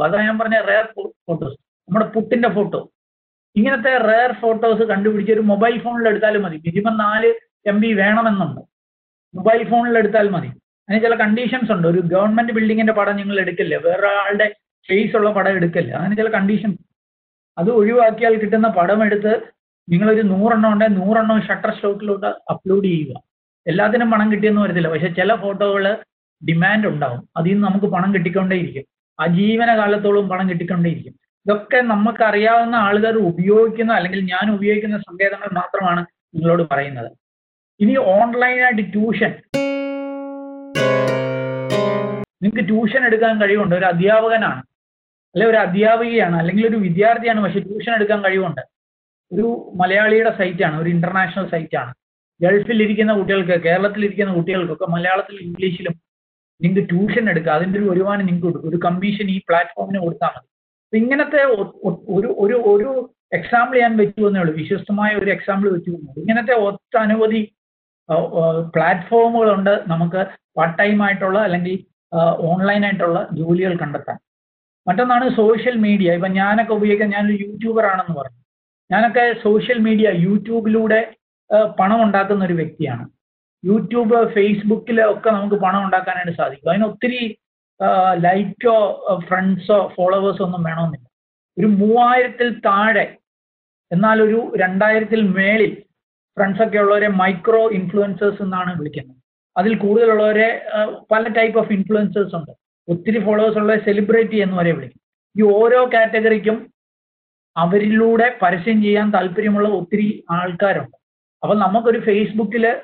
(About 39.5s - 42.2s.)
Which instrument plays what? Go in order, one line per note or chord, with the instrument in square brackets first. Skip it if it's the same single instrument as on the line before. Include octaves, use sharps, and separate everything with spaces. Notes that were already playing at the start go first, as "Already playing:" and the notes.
[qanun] C#4
C3 G#3 B4 C#5
A#4
G3 G#3 D#5